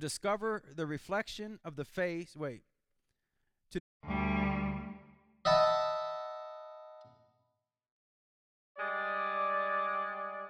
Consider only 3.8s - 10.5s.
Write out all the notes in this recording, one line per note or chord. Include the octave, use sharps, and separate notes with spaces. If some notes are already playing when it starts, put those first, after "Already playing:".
D2 G3
D#5 E5 F#5 A5 B5
G3 G#3 D5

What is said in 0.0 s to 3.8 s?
discover the reflection of the face, wait. To